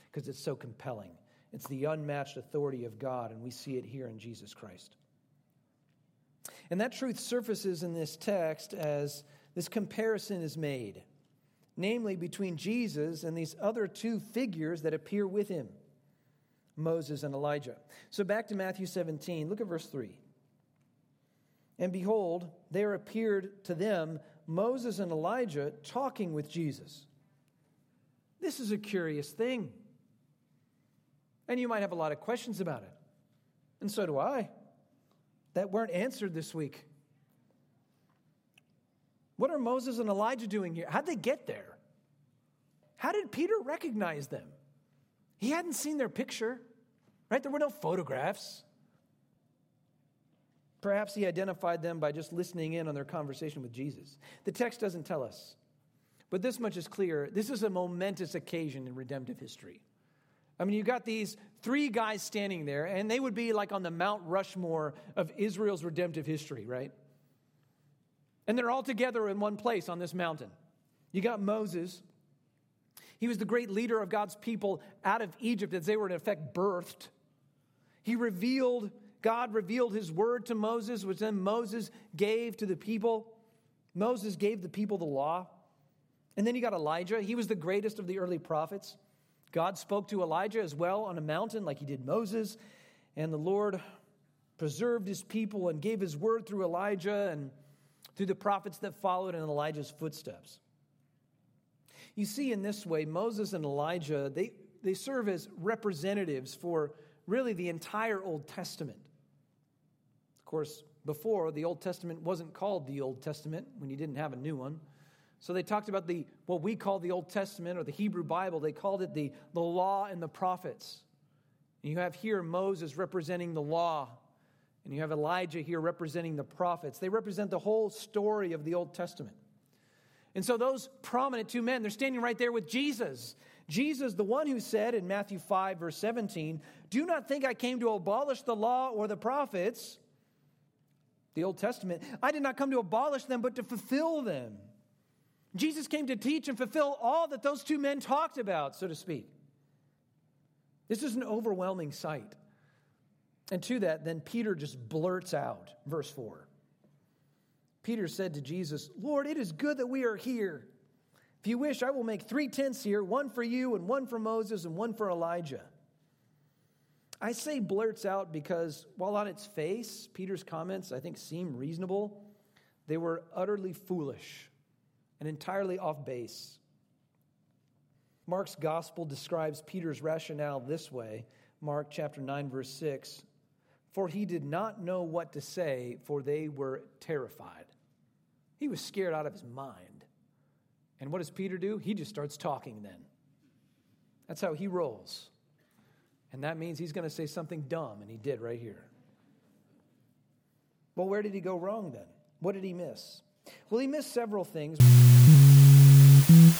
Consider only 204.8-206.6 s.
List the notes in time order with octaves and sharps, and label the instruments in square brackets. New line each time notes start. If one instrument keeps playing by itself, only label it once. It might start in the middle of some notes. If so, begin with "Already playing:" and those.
Already playing: [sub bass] B2
D#3
C#3
E3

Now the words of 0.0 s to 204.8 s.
because it's so compelling. It's the unmatched authority of God, and we see it here in Jesus Christ. And that truth surfaces in this text as this comparison is made, namely between Jesus and these other two figures that appear with him. Moses and Elijah. So back to Matthew 17, look at verse 3. And behold, there appeared to them Moses and Elijah talking with Jesus. This is a curious thing. And you might have a lot of questions about it. And so do I, that weren't answered this week. What are Moses and Elijah doing here? How'd they get there? How did Peter recognize them? He hadn't seen their picture, right? There were no photographs. Perhaps he identified them by just listening in on their conversation with Jesus. The text doesn't tell us. But this much is clear. This is a momentous occasion in redemptive history. I mean, you've got these three guys standing there, and they would be like on the Mount Rushmore of Israel's redemptive history, right? And they're all together in one place on this mountain. You got Moses, he was the great leader of God's people out of Egypt as they were, in effect, birthed. He revealed, God revealed his word to Moses, which then Moses gave to the people. Moses gave the people the law. And then you got Elijah. He was the greatest of the early prophets. God spoke to Elijah as well on a mountain, like he did Moses. And the Lord preserved his people and gave his word through Elijah and through the prophets that followed in Elijah's footsteps. You see, in this way, Moses and Elijah, they, they serve as representatives for really the entire Old Testament. Of course, before, the Old Testament wasn't called the Old Testament when you didn't have a new one. So they talked about the what we call the Old Testament or the Hebrew Bible. They called it the, the law and the prophets. And you have here Moses representing the law, and you have Elijah here representing the prophets. They represent the whole story of the Old Testament. And so those prominent two men, they're standing right there with Jesus. Jesus, the one who said in Matthew 5, verse 17, Do not think I came to abolish the law or the prophets, the Old Testament. I did not come to abolish them, but to fulfill them. Jesus came to teach and fulfill all that those two men talked about, so to speak. This is an overwhelming sight. And to that, then Peter just blurts out, verse 4. Peter said to Jesus, Lord, it is good that we are here. If you wish, I will make three tents here one for you, and one for Moses, and one for Elijah. I say blurts out because while on its face, Peter's comments, I think, seem reasonable, they were utterly foolish and entirely off base. Mark's gospel describes Peter's rationale this way Mark chapter 9, verse 6 For he did not know what to say, for they were terrified. He was scared out of his mind. And what does Peter do? He just starts talking then. That's how he rolls. And that means he's going to say something dumb, and he did right here. Well, where did he go wrong then? What did he miss? Well, he missed several things.